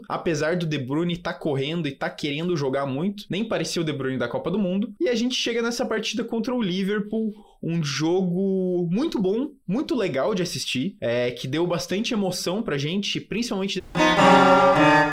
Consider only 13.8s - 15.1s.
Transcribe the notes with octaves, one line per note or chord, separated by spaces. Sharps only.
F3 B3 D#4
C3 F#3 G3
D3 D#3